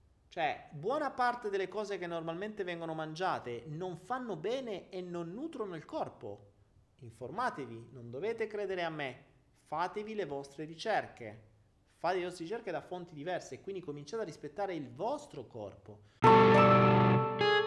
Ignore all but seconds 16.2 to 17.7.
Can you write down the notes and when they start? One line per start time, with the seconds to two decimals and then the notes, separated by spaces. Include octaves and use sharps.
16.24 B2 G3 A4 C#6
16.54 D5 E6
17.41 G#4